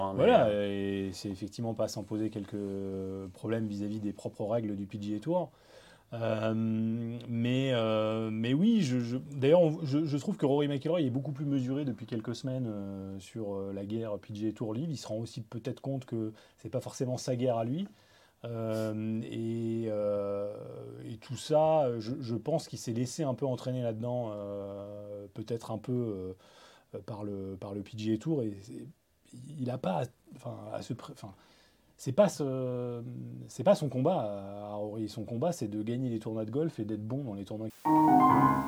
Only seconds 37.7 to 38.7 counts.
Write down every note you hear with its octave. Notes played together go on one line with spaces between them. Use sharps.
D#3 A#5
A#5
C3 F#5
C6
C#2 B5
C6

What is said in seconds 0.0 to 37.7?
hein, Voilà, euh, et c'est effectivement pas sans poser quelques problèmes vis-à-vis des propres règles du PGA Tour. Euh, mais, euh, mais oui, je, je- d'ailleurs, je, je trouve que Rory McIlroy est beaucoup plus mesuré depuis quelques semaines euh, sur la guerre PGA Tour Live. Il se rend aussi peut-être compte que c'est pas forcément sa guerre à lui. Euh, et, euh, et tout ça, je, je pense qu'il s'est laissé un peu entraîner là-dedans, euh, peut-être un peu euh, par, le, par le PGA Tour. Et il n'a pas, enfin, à ce, pré- enfin, c'est pas ce, c'est pas son combat à Rory. Son combat, c'est de gagner les tournois de golf et d'être bon dans les tournois